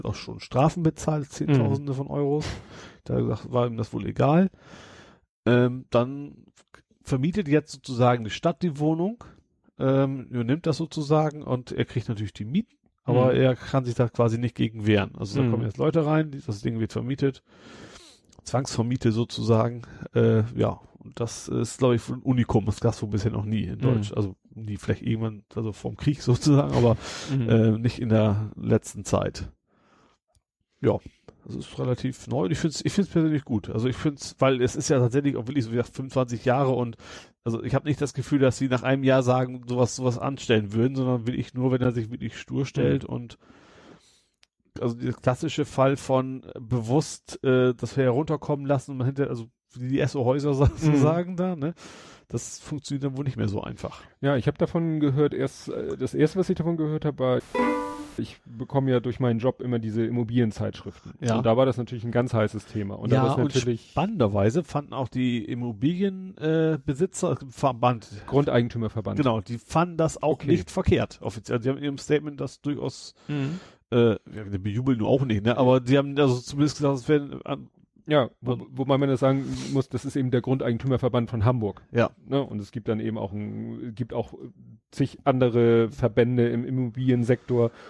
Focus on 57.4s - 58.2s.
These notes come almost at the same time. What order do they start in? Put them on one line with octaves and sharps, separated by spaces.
B4 C#4 D4